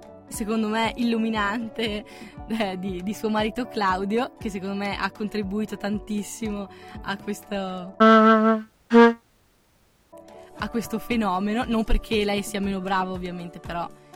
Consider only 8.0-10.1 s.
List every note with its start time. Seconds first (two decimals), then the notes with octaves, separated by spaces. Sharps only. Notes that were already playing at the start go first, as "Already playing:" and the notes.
Already playing: A3
8.92 A#3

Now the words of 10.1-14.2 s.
a questo fenomeno, non perché lei sia meno brava ovviamente, però